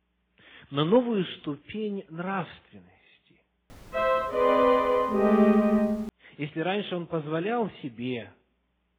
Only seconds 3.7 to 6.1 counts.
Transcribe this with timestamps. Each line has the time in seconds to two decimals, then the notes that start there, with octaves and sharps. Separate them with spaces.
3.94 C5 E5
4.32 C4 G#4 B4 D5 D#5 C6
5.11 G#3 A3 G4 D#5